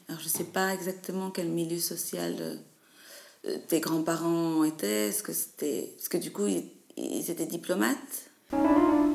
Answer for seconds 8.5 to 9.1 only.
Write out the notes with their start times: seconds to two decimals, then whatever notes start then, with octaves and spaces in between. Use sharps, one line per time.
8.53 C#4 D#4
8.65 D4 E4
8.76 D#4 F4
8.88 D4 E4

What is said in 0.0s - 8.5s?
Alors je ne sais pas exactement quel milieu social euh, tes grands-parents étaient? Est-ce que c'était, est-ce que du coup ils, étaient diplomates?